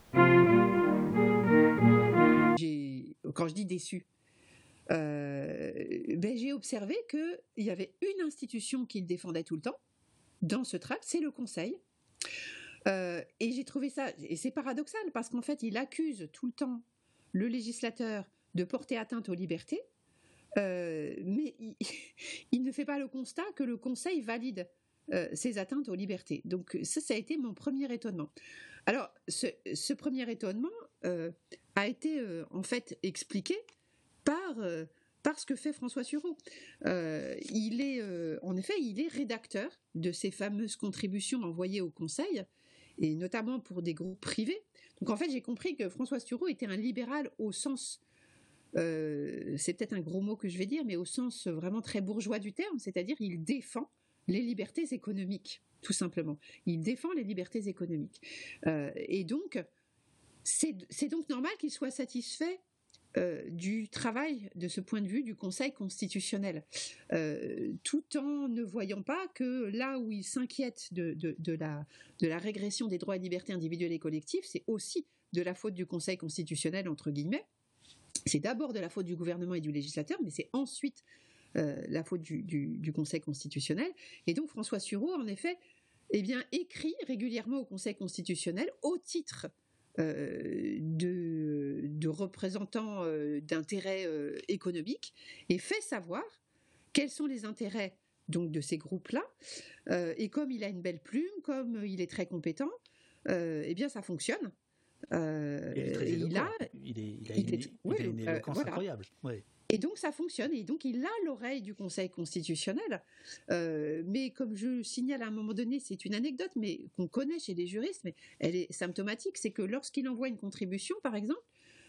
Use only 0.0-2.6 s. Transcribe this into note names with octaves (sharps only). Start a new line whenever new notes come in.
C3 F3 A#3 F4
A#2 G3 A#3 F4
D#3 G3 A#3
A#2 G3 A#3 G#4
D#3 A#3 A#4
A#2 G3 A#3 G#4
D#3 A#3 F4